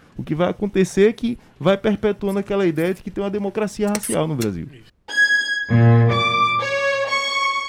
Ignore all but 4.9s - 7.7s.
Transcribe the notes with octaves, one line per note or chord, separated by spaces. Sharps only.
G#6
A#2
D6
C#5
C#6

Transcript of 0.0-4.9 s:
o que vai acontecer é que vai perpetuando aquela ideia de que tem uma democracia racial no Brasil.